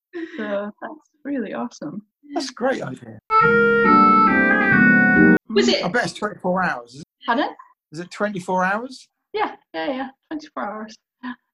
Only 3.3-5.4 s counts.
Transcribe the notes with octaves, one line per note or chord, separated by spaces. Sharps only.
A4
C#3 E3 G#3 A#4
G3 A#3 D4 F#4 A4
A3 C4 E4 G4
G#4
G4
C#3 F3 G#3 B3 F#4
F#3 A#3 D#4 G4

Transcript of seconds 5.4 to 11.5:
Was it? I bet it's 24 hours. Is it, Pardon? is it 24 hours? Yeah, yeah, yeah. 24 hours.